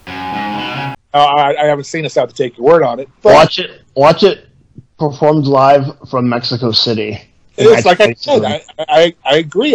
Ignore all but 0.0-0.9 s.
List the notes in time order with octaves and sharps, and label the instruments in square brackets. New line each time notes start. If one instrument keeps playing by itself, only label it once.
[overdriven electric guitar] F#2
G#2
C#3
B2
C#3